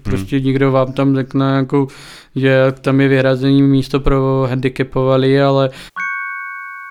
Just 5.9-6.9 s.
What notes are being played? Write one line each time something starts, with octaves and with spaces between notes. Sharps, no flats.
C#6 F#6 G6 C#7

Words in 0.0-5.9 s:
prostě někdo vám tam řekne jako že tam je vyhrazený místo pro handicapovaný, ale